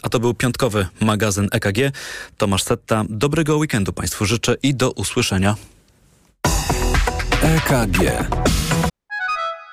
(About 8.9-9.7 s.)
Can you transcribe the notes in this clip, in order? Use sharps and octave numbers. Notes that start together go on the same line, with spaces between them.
G#5
F#5
D#6
E5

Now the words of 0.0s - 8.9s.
A to był piątkowy magazyn EKG. Tomasz Setta. Dobrego weekendu Państwu życzę i do usłyszenia. EKG.